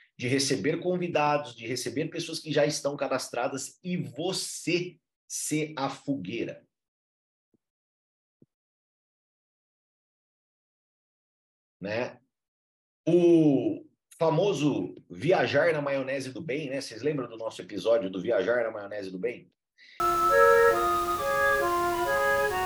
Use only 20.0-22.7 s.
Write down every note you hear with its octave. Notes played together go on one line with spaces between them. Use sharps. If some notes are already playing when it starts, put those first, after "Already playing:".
Already playing: F4 E6
A#4 C#5
E6
F4 D#6
D#6
G#4 C#5 D6
F4 C6
B5
G#4 C#5
C6
B5
F#4 A#5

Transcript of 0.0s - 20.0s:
de receber convidados, de receber pessoas que já estão cadastradas e você ser a fogueira. Né? O famoso viajar na maionese do bem, né? Vocês lembram do nosso episódio do viajar na maionese do bem?